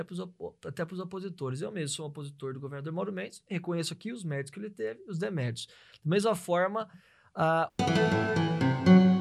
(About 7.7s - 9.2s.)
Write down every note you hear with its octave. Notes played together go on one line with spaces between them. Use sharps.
B3
E3
A3
A2
E3
C3
F#3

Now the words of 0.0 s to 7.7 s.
para os até opositores. Eu mesmo sou um opositor do governador Mauro Mendes, reconheço aqui os méritos que ele teve e os deméritos. Da mesma forma, Uh,